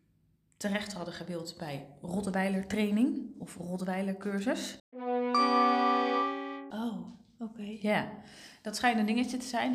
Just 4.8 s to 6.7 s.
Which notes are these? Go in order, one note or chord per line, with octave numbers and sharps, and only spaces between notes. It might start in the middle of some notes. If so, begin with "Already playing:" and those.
B3
C#4 G4 D6